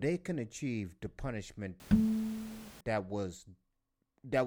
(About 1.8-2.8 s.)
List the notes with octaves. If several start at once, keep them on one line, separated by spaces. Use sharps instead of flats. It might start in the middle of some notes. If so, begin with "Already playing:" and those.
A3